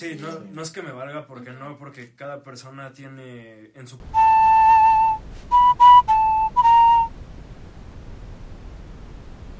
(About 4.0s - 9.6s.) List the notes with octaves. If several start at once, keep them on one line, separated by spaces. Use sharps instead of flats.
A5
B5
B5
A5
B5
A#5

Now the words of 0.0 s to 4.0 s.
Sí, no, no es que me valga porque no, porque cada persona tiene, en su